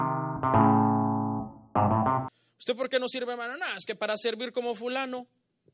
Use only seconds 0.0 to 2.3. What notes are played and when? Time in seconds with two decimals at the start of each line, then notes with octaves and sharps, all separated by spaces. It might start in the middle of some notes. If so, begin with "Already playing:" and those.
Already playing: C3 D#3
0.43 C3
0.54 A2 C#3
1.75 G#2 C3
1.91 A2
2.06 C3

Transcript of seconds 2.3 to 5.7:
¿Usted por qué no sirve, hermano? No, es que para servir como fulano.